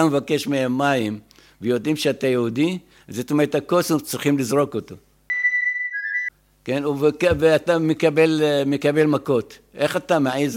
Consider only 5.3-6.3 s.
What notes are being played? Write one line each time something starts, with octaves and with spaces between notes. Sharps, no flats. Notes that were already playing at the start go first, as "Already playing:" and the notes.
Already playing: B6
G#6
A6
B6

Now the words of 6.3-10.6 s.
כן? ואתה מקבל, מקבל מכות. איך אתה מעז